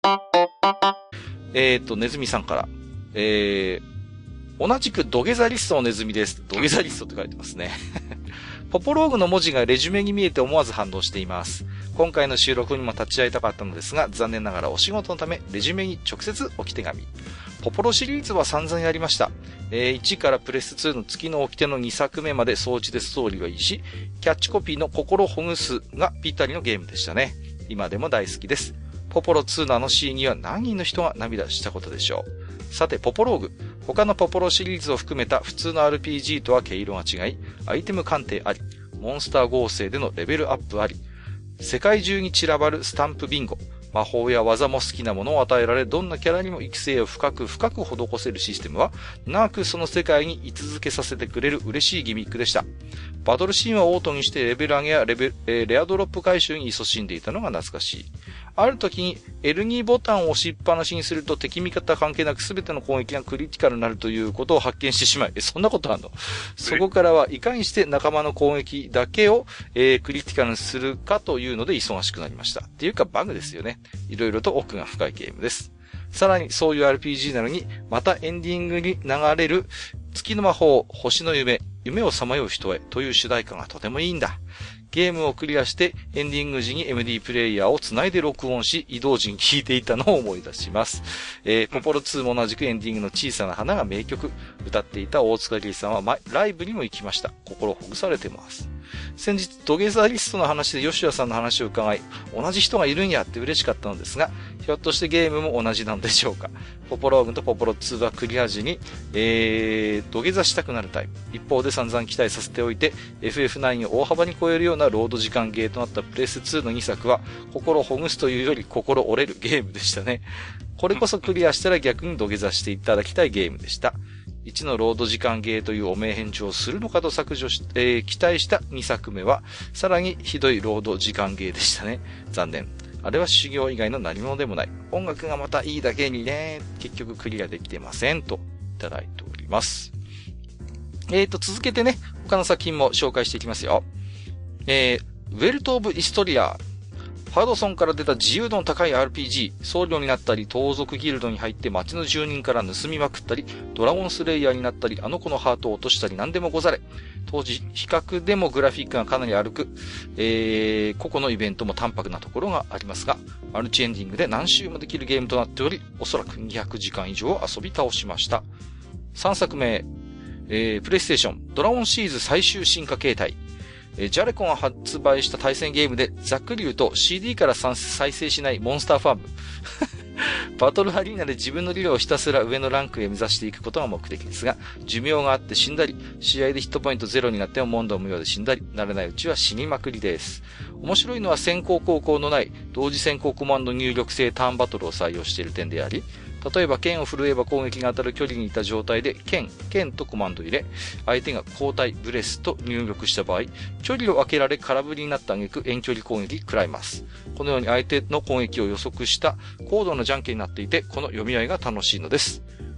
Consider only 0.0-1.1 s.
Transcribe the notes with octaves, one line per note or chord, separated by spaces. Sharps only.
G3
F3
G3
G3